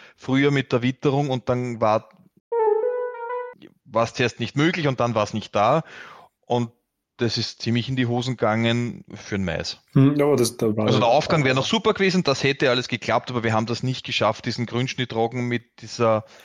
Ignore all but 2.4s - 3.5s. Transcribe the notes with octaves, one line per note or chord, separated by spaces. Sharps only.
A#4
A4
G#4
A4
B4
A#4
B4